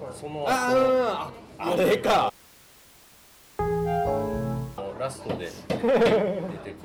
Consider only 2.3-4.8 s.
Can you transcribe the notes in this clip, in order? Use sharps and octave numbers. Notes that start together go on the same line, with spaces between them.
D1 E3 G#4
F5 G5
G#1 A3 D4 E4 A#4 C#5 G#5
A1 C3